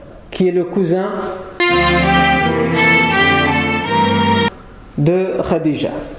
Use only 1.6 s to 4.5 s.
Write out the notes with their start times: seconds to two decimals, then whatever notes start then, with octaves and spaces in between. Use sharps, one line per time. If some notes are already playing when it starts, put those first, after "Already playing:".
Already playing: F4
1.69 D2 D3 F3 C4
2.05 G4
2.41 F2 C3 E3 A#3
2.77 A4
3.13 F2 D3 A3 G4
3.49 A4
3.85 G2 E3 A3 C4 A#4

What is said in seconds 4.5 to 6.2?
de Khadija.